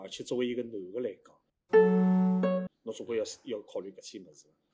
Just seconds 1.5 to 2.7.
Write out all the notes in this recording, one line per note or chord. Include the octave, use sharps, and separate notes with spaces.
F#3 A4
C#5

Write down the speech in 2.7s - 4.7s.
侬总归要要考虑搿些物事。